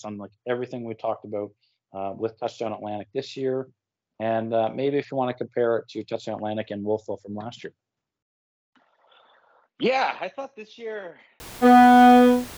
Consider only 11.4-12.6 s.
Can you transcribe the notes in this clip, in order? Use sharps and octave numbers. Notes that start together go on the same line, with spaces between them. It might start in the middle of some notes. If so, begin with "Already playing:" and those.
B3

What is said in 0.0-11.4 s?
on like everything we talked about uh, with Touchdown Atlantic this year? And uh, maybe if you want to compare it to Touchdown Atlantic and Wolfville from last year. Yeah, I thought this year